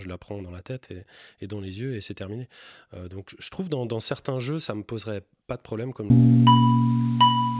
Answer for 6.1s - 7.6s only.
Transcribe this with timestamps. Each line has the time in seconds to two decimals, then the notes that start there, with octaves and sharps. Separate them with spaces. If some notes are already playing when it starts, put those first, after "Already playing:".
Already playing: B2 A#3 C#4
6.47 B5
7.21 B5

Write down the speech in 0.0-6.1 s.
Je la prends dans la tête et, et dans les yeux et c'est terminé. Euh, donc je trouve dans, dans certains jeux, ça me poserait pas de problème, comme